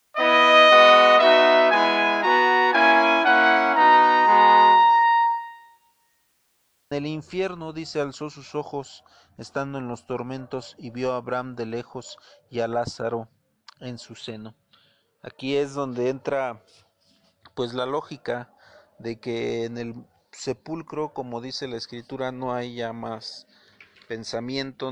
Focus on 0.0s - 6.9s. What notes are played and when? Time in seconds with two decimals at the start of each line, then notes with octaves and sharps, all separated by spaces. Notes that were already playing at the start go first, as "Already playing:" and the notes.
0.17 B3 E4 D#5
0.69 G#3 B3 F#4
1.19 B3 D#4 F#4 E5
1.71 G#3 B3 E4 G#5
2.22 B3 F#4 A#5
2.73 A#3 C#4 E4 G#5
3.25 A#3 C#4 E4 F#5
3.75 B3 D#4 F#4 A#5
4.27 G#3 B3 F#4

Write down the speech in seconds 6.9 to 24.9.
el infierno, dice, alzó sus ojos, estando en los tormentos, y vio a Abraham de lejos y a Lázaro en su seno. Aquí es donde entra pues la lógica de que en el sepulcro, como dice la escritura, no hay ya más pensamiento,